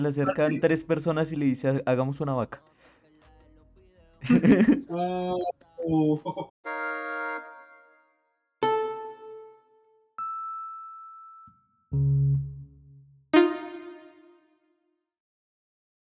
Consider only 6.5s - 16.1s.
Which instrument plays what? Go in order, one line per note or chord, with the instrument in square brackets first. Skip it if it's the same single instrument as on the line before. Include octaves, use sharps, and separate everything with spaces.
[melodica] D#4 A#4 C#5 F5
[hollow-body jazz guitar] A4
[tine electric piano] E6
C#2 C#3
[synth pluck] D#4 F4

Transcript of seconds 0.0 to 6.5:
le acercan tres personas y le dice hagamos una vaca. Uh,